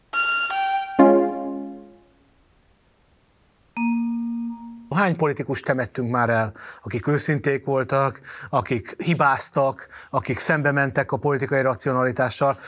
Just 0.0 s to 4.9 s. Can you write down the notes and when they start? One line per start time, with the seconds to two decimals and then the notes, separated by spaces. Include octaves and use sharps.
0.15 F6
0.53 G5
0.99 G#3 C#4 F4
3.77 A#3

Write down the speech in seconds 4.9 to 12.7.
Hány politikus temettünk már el, akik őszinték voltak, akik hibáztak, akik szembe mentek a politikai racionalitással.